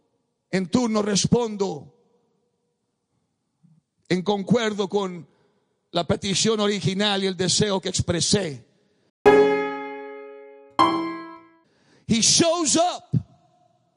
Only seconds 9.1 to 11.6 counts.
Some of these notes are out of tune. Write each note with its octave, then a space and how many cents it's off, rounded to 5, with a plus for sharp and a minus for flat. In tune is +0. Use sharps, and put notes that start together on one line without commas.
C#4 -10 G#4 +20 G#5 +0
E4 +0 C6 +0